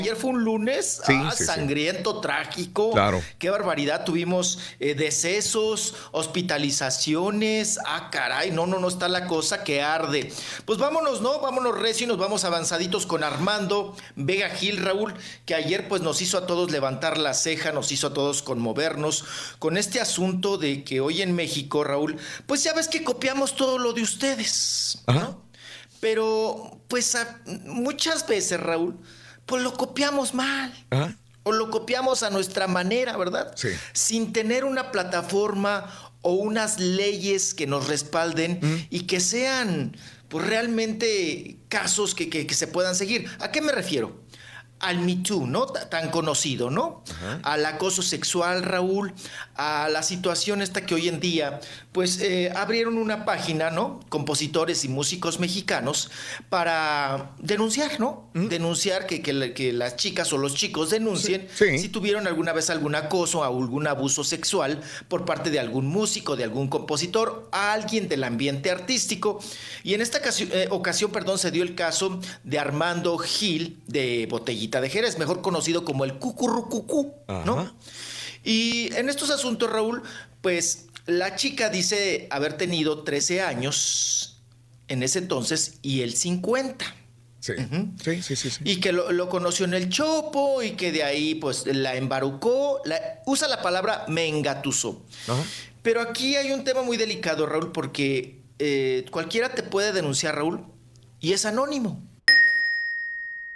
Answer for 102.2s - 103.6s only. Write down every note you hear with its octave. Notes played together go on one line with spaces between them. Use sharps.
A#6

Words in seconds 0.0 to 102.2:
Ayer fue un lunes Sí, ah, sangriento, trágico. Claro. Qué barbaridad. Tuvimos eh, decesos, hospitalizaciones. Ah, caray, no, no, no está la cosa que arde. Pues vámonos, ¿no? Vámonos recio y nos vamos avanzaditos con Armando Vega Gil, Raúl, que ayer pues nos hizo a todos levantar la ceja, nos hizo a todos conmovernos con este asunto de que hoy en México, Raúl, pues ya ves que copiamos todo lo de ustedes, ¿no? Pero pues a- muchas veces, Raúl, pues lo copiamos mal. Ajá. O lo copiamos a nuestra manera, ¿verdad? Sí. Sin tener una plataforma o unas leyes que nos respalden y que sean pues realmente casos que, que- que se puedan seguir. ¿A qué me refiero? Al Me Too, ¿no? Ta- Tan conocido, ¿no? Al acoso sexual, Raúl, a la situación esta que hoy en día, pues eh, abrieron una página, ¿no? Compositores y músicos mexicanos para denunciar, ¿no? Denunciar que, que las chicas o los chicos denuncien si tuvieron alguna vez algún acoso o algún abuso sexual por parte de algún músico, de algún compositor, a alguien del ambiente artístico. Y en esta ocasión, eh, ocasión, perdón, se dio el caso de Armando Gil de Botellita de Jerez, mejor conocido como el Cucurrucucú, ¿no? Y en estos asuntos, Raúl, pues la chica dice haber tenido 13 años en ese entonces y él 50. Sí. sí, sí, sí, sí. Y que lo, lo conoció en el Chopo y que de ahí pues la embarucó. la- usa la palabra me engatusó. Ajá. Pero aquí hay un tema muy delicado, Raúl, porque eh, cualquiera te puede denunciar, Raúl, y es anónimo.